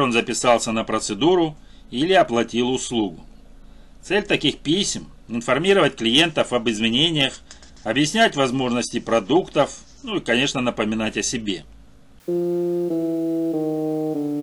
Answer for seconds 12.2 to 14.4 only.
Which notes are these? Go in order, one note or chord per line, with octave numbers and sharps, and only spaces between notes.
F3
E3
D#3
D3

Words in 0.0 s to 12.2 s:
он записался на процедуру или оплатил услугу. Цель таких писем– информировать клиентов об изменениях объяснять возможности продуктов, ну и, конечно, напоминать о себе.